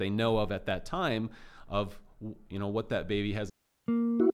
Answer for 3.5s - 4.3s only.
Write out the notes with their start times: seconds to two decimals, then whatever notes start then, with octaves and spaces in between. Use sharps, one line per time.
3.88 A#3
4.20 E4 F#4